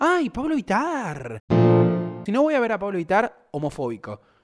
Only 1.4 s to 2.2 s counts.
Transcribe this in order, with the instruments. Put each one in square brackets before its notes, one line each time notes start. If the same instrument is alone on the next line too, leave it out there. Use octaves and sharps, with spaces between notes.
[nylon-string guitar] A#2 F3 A3 D4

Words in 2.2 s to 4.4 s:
Si no voy a ver a Pablo Vitar, homofóbico